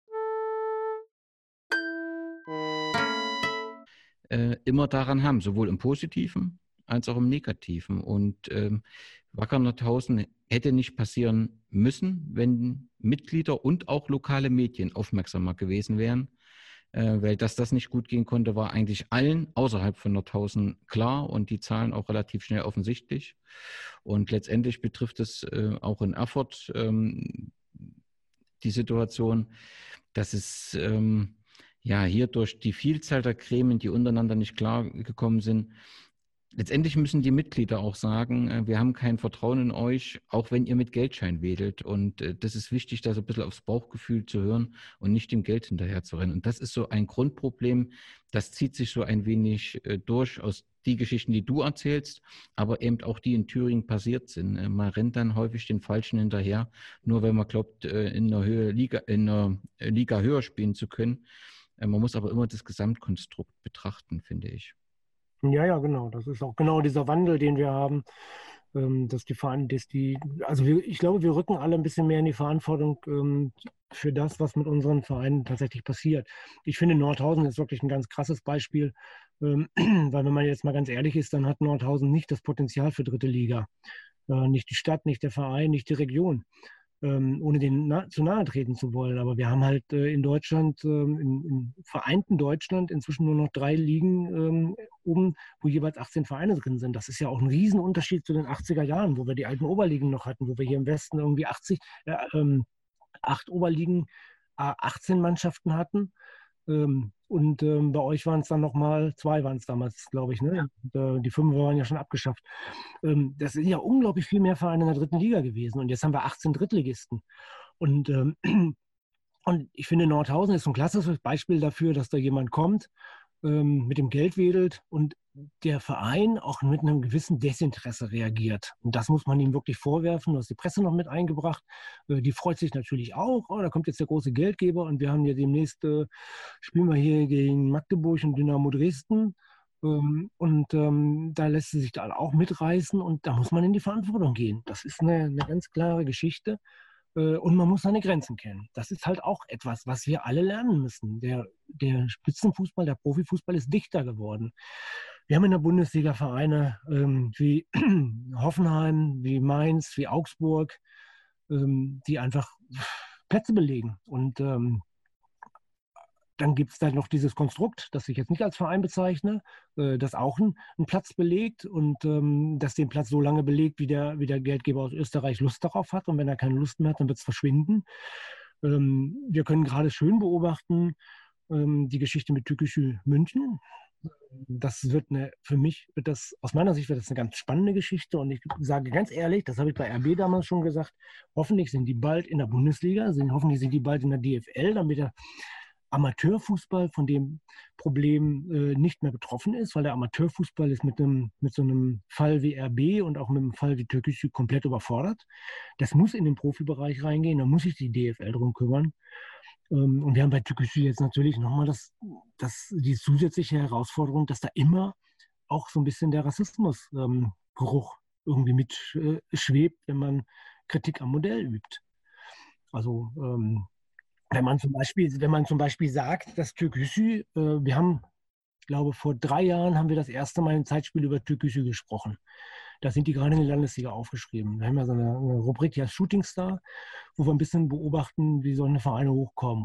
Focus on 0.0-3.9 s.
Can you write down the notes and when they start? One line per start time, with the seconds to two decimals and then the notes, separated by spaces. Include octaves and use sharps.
0.11 A4
1.72 E4 G6
2.48 D#3 B5
2.94 A3 A#3 C#4
3.43 A4 E5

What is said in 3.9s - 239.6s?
äh, immer daran haben, sowohl im Positiven als auch im Negativen. Und ähm, Wacker Nordhausen hätte nicht passieren müssen, wenn Mitglieder und auch lokale Medien aufmerksamer gewesen wären. Äh, weil dass das nicht gut gehen konnte, war eigentlich allen außerhalb von Nordhausen klar und die Zahlen auch relativ schnell offensichtlich. Und letztendlich betrifft es äh, auch in Erfurt ähm, die Situation, dass es ähm, ja hier durch die Vielzahl der Gremien, die untereinander nicht klar gekommen sind, letztendlich müssen die Mitglieder auch sagen, äh, wir haben kein Vertrauen in euch, auch wenn ihr mit Geldschein wedelt. Und äh, das ist wichtig, da so ein bisschen aufs Bauchgefühl zu hören und nicht dem Geld hinterher zu rennen. Und das ist so ein Grundproblem, das zieht sich so ein wenig äh, durch aus die Geschichten, die du erzählst, aber eben auch die in Thüringen passiert sind. Man rennt dann häufig den Falschen hinterher, nur weil man glaubt, in einer Höhe Liga, in einer Liga höher spielen zu können. Man muss aber immer das Gesamtkonstrukt betrachten, finde ich. Ja, ja, genau. Das ist auch genau dieser Wandel, den wir haben, ähm, dass die Vereine, dass die, also wir, ich glaube, wir rücken alle ein bisschen mehr in die Verantwortung ähm, für das, was mit unseren Vereinen tatsächlich passiert. Ich finde, Nordhausen ist wirklich ein ganz krasses Beispiel, ähm, weil wenn man jetzt mal ganz ehrlich ist, dann hat Nordhausen nicht das Potenzial für dritte Liga. Äh, nicht die Stadt, nicht der Verein, nicht die Region ähm, ohne den na zu nahe treten zu wollen. Aber wir haben halt äh, in Deutschland, ähm, im, im, vereinten Deutschland inzwischen nur noch drei Ligen ähm, oben, wo jeweils 18 Vereine drin sind. Das ist ja auch ein Riesenunterschied zu den 80er Jahren, wo wir die alten Oberligen noch hatten, wo wir hier im Westen irgendwie 80, äh, ähm, acht Oberligen, äh, 18 Mannschaften hatten. Ähm, und ähm, bei euch waren es dann nochmal, zwei waren es damals, glaube ich. Ne? Ja. die fünf waren ja schon abgeschafft. Ähm, das sind ja unglaublich viel mehr Vereine in der dritten Liga gewesen. Und jetzt haben wir 18 Drittligisten. Und, ähm, und ich finde, Nordhausen ist ein klassisches Beispiel dafür, dass da jemand kommt, ähm, mit dem Geld wedelt und der Verein auch mit einem gewissen Desinteresse reagiert. Und das muss man ihm wirklich vorwerfen. Du hast die Presse noch mit eingebracht. Äh, die freut sich natürlich auch. Oh, da kommt jetzt der große Geldgeber und wir haben ja demnächst, äh, spielen wir hier gegen Magdeburg und Dynamo Dresden. Ähm, und ähm, da lässt sie sich da auch mitreißen und da muss man in die Verantwortung gehen. Das ist eine, eine ganz klare Geschichte. Äh, und man muss seine Grenzen kennen. Das ist halt auch etwas, was wir alle lernen müssen. Der, der Spitzenfußball, der Profifußball ist dichter geworden. Wir haben in der Bundesliga Vereine ähm, wie Hoffenheim, wie Mainz, wie Augsburg, ähm, die einfach Plätze belegen. Und ähm, dann gibt es da noch dieses Konstrukt, das ich jetzt nicht als Verein bezeichne, äh, das auch einen, Platz belegt und ähm, das den Platz so lange belegt, wie der, wie der Geldgeber aus Österreich Lust darauf hat. Und wenn er keine Lust mehr hat, dann wird es verschwinden. Ähm, wir können gerade schön beobachten ähm, die Geschichte mit Türkische München. Das wird eine, für mich wird das, aus meiner Sicht wird das eine ganz spannende Geschichte und ich sage ganz ehrlich, das habe ich bei RB damals schon gesagt, hoffentlich sind die bald in der Bundesliga, sind, hoffentlich sind die bald in der DFL, damit er Amateurfußball von dem Problem äh, nicht mehr betroffen ist, weil der Amateurfußball ist mit, einem, mit so einem Fall wie RB und auch mit einem Fall wie Türkisch komplett überfordert. Das muss in den Profibereich reingehen, da muss sich die DFL drum kümmern. Ähm, und wir haben bei Türkisch jetzt natürlich nochmal das, das, die zusätzliche Herausforderung, dass da immer auch so ein bisschen der Rassismusgeruch ähm, irgendwie mitschwebt, äh, wenn man Kritik am Modell übt. Also ähm, wenn man zum Beispiel, wenn man zum Beispiel sagt, dass Türkgücü, äh, wir haben, ich glaube, vor drei Jahren haben wir das erste Mal im Zeitspiel über Türkgücü gesprochen. Da sind die gerade in die Landesliga aufgeschrieben. Wir haben ja so eine, eine Rubrik, die heißt Shooting Star, wo wir ein bisschen beobachten, wie solche Vereine hochkommen.